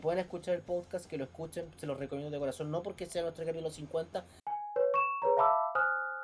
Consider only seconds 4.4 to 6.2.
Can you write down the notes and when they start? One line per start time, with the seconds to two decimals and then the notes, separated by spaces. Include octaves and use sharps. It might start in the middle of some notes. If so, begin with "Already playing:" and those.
4.47 G#5
4.76 B4 C#5
4.94 C#6 E7
5.22 G#4 B4 C#5 A#5
5.37 E5 F5 A5 B5 D6 E6
5.75 C5 G#5 D#6 F6 F#6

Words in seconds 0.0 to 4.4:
pueden escuchar el podcast, que lo escuchen, se los recomiendo de corazón, no porque sea nuestro capítulo 50,